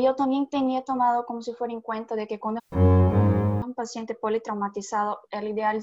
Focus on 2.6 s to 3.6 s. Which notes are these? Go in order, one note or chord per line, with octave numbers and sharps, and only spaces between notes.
F#2
G#2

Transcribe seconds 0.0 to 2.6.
yo también tenía tomado como si fuera en cuenta de que cuando